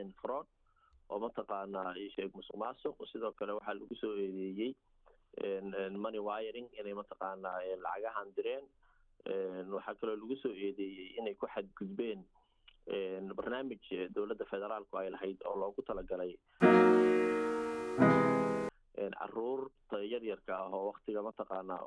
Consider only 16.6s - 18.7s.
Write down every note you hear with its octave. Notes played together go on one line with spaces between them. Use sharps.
F#3 A#3 D#4
C3 E3 G#3